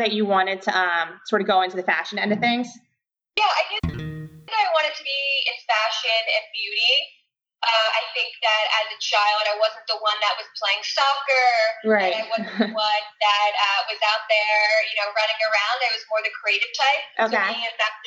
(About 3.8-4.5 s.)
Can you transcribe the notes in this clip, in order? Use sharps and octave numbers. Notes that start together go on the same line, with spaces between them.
E2
D3
A#2
D#3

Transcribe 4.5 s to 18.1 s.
that I wanted to be in fashion and beauty. Uh, I think that as a child, I wasn't the one that was playing soccer. Right. And I wasn't the one that uh, was out there, you know, running around. I was more the creative type. Okay. So me and fashion